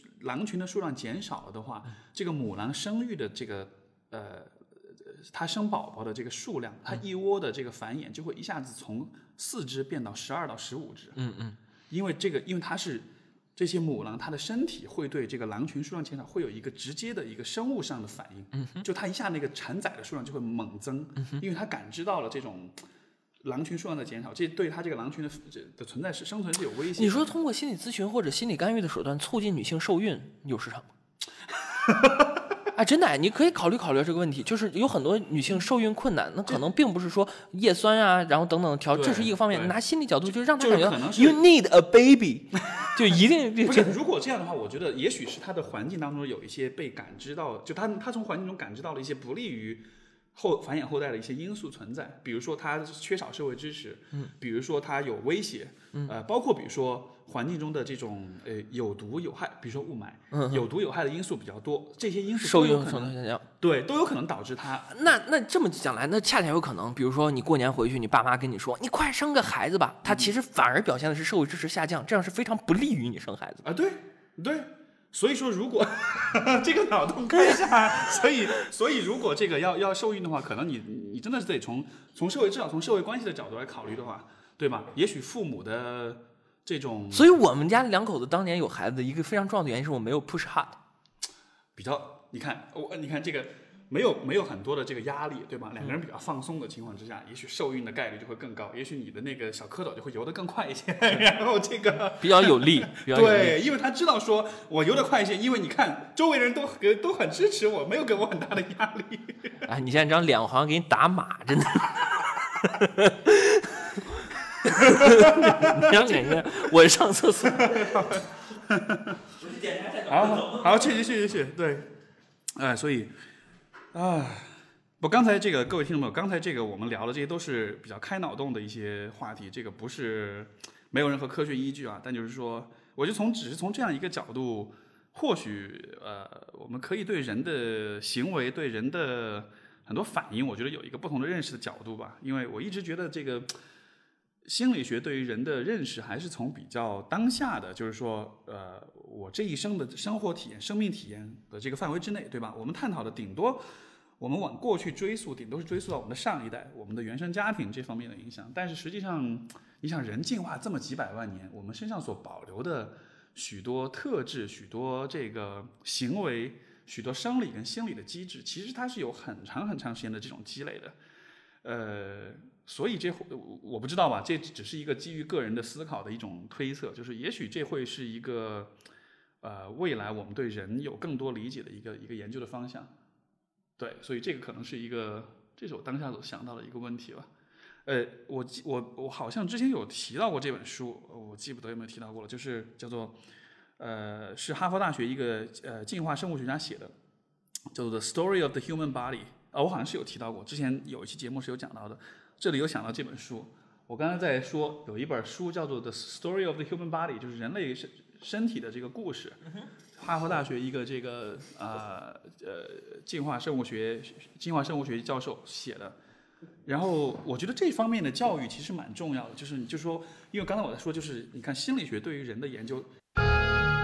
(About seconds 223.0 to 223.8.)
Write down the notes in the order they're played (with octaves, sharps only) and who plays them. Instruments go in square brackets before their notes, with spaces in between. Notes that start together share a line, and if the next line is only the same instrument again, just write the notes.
[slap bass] D1 [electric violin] G#4 [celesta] F6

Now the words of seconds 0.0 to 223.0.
狼群的数量减少了的话，这个母狼生育的这个。呃，它生宝宝的这个数量，它一窝的这个繁衍就会一下子从四只变到十二到十五只。嗯嗯，因为这个，因为它是这些母狼，它的身体会对这个狼群数量减少会有一个直接的一个生物上的反应。嗯就它一下那个产崽的数量就会猛增，因为它感知到了这种狼群数量的减少，这对它这个狼群的的存在是生存是有威胁。你说通过心理咨询或者心理干预的手段促进女性受孕有市场吗？啊，真的，你可以考虑考虑这个问题。就是有很多女性受孕困难，那可能并不是说叶酸啊，然后等等调，这是一个方面。拿心理角度，就是让她感 觉 you need a baby，就一定不是。如果这样的话，我觉得也许是她的环境当中有一些被感知到，就她她从环境中感知到了一些不利于。后繁衍后代的一些因素存在，比如说它缺少社会支持，嗯，比如说它有威胁，嗯，呃，包括比如说环境中的这种呃有毒有害，比如说雾霾，嗯，有毒有害的因素比较多，这些因素都有可能对都有可能导致它。那那这么讲来，那恰恰有可能，比如说你过年回去，你爸妈跟你说你快生个孩子吧，他其实反而表现的是社会支持下降，这样是非常不利于你生孩子啊。对对，所以说如果这个脑洞开一下， 所以所以如果这个要要受孕的话，可能你你真的是得从从社会至少从社会关系的角度来考虑的话，对吧？也许父母的 这种所以我们家两口子当年有孩子的一个非常重要的原因是我没有 push hard。比较，你看我你看这个没有没有很多的这个压力，对吧？两个人比较放松的情况之下，也许受孕的概率就会更高，也许你的那个小蝌蚪就会游得更快一些， 然后这个。比较有利， 比较有利。对，因为他知道说我游得快一些，因为你看周围人都给都很支持我，没有给我很大的压力。哎，你现在这张脸，我好像给你打码，真的。你张脸现在，我上厕所。好好，去去去去去，对，哎，所以，啊，不，刚才这个各位听众朋友，刚才这个我们聊的这些都是比较开脑洞的一些话题，这个不是没有任何科学依据啊，但就是说，我就从只是从这样一个角度，或许呃，我们可以对人的行为、对人的很多反应，我觉得有一个不同的认识的角度吧，因为我一直觉得这个。心理学对于人的认识还是从比较当下的，就是说，呃，我这一生的生活体验、生命体验的这个范围之内，对吧？我们探讨的顶多，我们往过去追溯，顶多是追溯到我们的上一代、我们的原生家庭这方面的影响。但是实际上，你想，人进化这么几百万年，我们身上所保留的许多特质、许多这个行为、许多生理跟心理的机制，其实它是有很长很长时间的这种积累的，呃。所以这我不知道吧，这只是一个基于个人的思考的一种推测，就是也许这会是一个，呃，未来我们对人有更多理解的一个一个研究的方向。对，所以这个可能是一个，这是我当下所想到的一个问题吧。呃，我记我我好像之前有提到过这本书，我记不得有没有提到过了，就是叫做，呃，是哈佛大学一个呃进化生物学家写的，叫做《The Story of the Human Body》啊，我好像是有提到过，之前有一期节目是有讲到的。这里有想到这本书，我刚才在说有一本书叫做《The Story of the Human Body》，就是人类身 身体的这个故事。哈佛大学一个这个啊呃进化生物学进化生物学教授写的。然后我觉得这方面的教育其实蛮重要的，就是就说，因为刚才我在说，就是你看心理学对于人的研究。